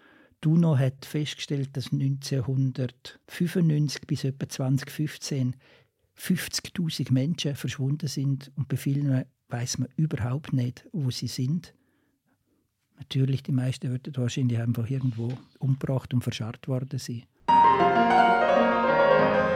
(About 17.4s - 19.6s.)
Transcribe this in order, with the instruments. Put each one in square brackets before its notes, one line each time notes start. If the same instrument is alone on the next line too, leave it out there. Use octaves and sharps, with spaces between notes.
[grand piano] F2 [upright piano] A#5
[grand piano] C3 [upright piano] C6
[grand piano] F3 [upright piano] F5
[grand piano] A#3 [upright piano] F5
[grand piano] F4 [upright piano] F#5
[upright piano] F5
[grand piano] F#3
[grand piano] C5 [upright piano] D#5
[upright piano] C#5
[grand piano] A#3 [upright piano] D#5
[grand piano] F4
[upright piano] C5
[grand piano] D#3 [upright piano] C#5
[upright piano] C#5
[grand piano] G#3
[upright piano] C5
[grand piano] F2 [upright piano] D#5
[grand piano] C4 [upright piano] C5